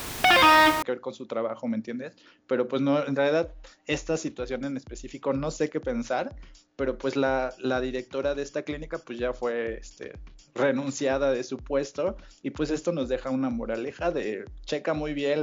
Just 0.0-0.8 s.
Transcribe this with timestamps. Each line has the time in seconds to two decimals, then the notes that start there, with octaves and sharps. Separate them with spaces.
0.25 F#5
0.30 F4
0.36 C5
0.42 D#4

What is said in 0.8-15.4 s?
que ver con su trabajo, ¿me entiendes? Pero pues no, en realidad esta situación en específico no sé qué pensar, pero pues la, la directora de esta clínica pues ya fue este, renunciada de su puesto y pues esto nos deja una moraleja de checa muy bien